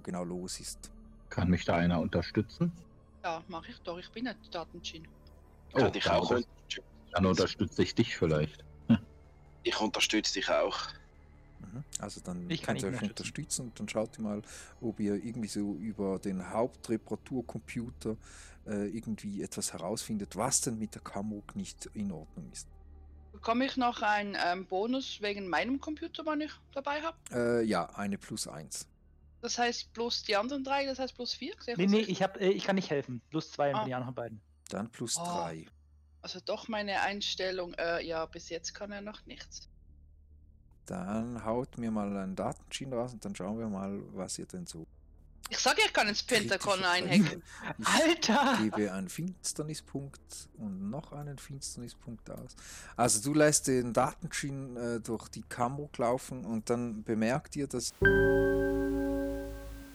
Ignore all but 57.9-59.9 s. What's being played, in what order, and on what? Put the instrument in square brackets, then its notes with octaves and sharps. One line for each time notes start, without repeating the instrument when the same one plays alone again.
[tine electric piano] G#1 G6 [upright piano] G3 [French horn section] C#4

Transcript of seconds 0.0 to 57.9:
genau los ist. Kann mich da einer unterstützen? Ja, mache ich doch. Ich bin nicht Datenchin. Kann Oh, dich dann auch. Dann unterstütze ich dich vielleicht. Ich unterstütze dich auch. Mhm. Also dann Ich kann könnt ihr ihn euch unterstützen. und dann schaut ihr mal, ob ihr irgendwie so über den Hauptreparaturcomputer äh, irgendwie etwas herausfindet, was denn mit der Kamuk nicht in Ordnung ist. Bekomme ich noch einen ähm, Bonus wegen meinem Computer, wann ich dabei habe? Äh, ja, eine plus eins. Das heißt plus die anderen drei, das heißt plus vier? Sehe Nee, nee, ich, hab, äh, ich kann nicht helfen. Plus zwei Ah. für die anderen beiden. Dann plus Oh. drei. Also doch meine Einstellung, äh, ja, bis jetzt kann er noch nichts. Dann haut mir mal einen Datenschienen raus und dann schauen wir mal, was ihr denn so. Ich sage, ich kann ins Pentagon Kritische einhacken. Ich Alter! gebe einen Finsternispunkt und noch einen Finsternispunkt aus. Also du lässt den Datenschienen äh, durch die Kamruk laufen und dann bemerkt ihr, dass